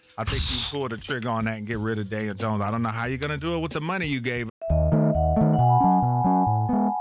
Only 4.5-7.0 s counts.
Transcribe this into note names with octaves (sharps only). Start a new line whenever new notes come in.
E5
D#2 D#5
D#3 A3 E5
D#2 F#5
D#3 A3
F#5
B2 G#5
B5
F#3 C#4 A5
G#5
B2
F#3 C#4
A2
G#3 B3